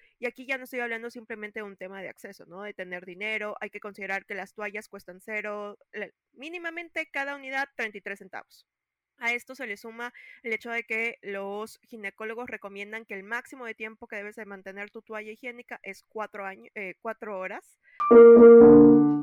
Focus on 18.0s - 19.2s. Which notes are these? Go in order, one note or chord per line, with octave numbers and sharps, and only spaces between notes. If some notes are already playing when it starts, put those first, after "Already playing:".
Already playing: D6
A#3
A#3
D3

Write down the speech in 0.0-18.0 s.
Y aquí ya no estoy hablando simplemente de un tema de acceso, ¿no? De tener dinero, hay que considerar que las toallas cuestan cero, mínimamente cada unidad 33 centavos. A esto se le suma el hecho de que los ginecólogos recomiendan que el máximo de tiempo que debes de mantener tu toalla higiénica es cuatro, años, eh, cuatro horas.